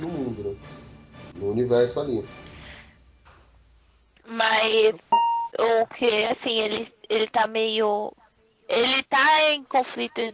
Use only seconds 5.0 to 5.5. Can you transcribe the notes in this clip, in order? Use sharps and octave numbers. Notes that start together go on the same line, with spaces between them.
A#5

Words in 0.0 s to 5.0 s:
no mundo, né? No universo ali. Mas